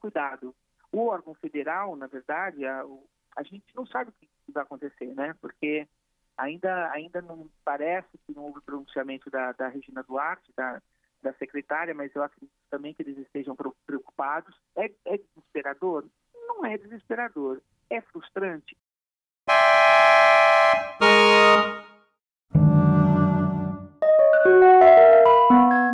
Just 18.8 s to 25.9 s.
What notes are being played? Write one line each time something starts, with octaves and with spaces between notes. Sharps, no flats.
D5 E5 G5 G#5 C6
G#3 A#4 D#5 C#6 D#6 F6
F#2 D3 D#3 G#3 D4
D#5
C#5
F#6
F#4
F#5
E5
A#4
F5
B5
B3
G#6